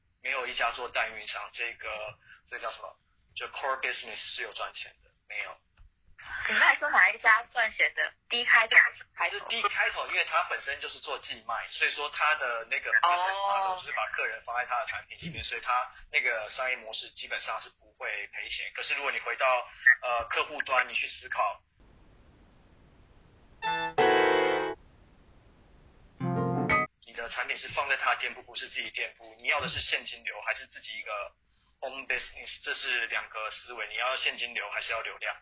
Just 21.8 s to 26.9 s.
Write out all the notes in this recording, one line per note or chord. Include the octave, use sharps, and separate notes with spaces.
E3 A5
D#3 B3 E4 F#4 A4 A#4 C5 G#5
C2 C3 F3
A1 A#4 C6
B2 D3 F#3
D#5 D#6 B6 C#7